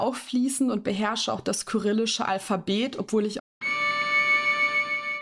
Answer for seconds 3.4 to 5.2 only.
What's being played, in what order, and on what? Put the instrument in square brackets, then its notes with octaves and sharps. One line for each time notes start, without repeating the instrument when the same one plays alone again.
[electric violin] D5 C#7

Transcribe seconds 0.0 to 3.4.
auch fließend und beherrsche auch das kyrillische Alphabet, obwohl ich